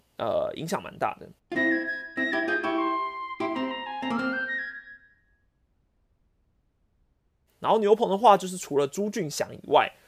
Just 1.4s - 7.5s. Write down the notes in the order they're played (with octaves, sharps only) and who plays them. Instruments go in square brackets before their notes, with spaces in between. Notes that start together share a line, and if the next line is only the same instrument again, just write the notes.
[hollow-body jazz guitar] F4
[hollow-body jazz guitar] C4 E4 [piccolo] A#6
[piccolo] G#6
G#6
[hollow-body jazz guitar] C4 E4 [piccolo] A#6
[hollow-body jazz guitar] E4 G4 [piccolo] G#6
[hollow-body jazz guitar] F4 G#4 [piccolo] G6
[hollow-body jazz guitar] E4 G4 [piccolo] C#6
[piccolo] C6
[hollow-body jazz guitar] E4 G4 [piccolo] C6
[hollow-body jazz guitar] C4 [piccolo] A#5
[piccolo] C6
A#5
G#5
[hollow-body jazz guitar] C4 [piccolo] A#5
[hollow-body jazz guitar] A#3 [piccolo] E6
[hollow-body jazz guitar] C4 [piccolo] F6
[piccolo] G6
A#6
G#6